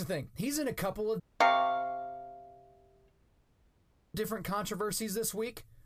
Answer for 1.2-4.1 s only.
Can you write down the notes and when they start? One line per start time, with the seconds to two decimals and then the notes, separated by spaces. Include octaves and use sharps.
1.40 C3 F5 C#6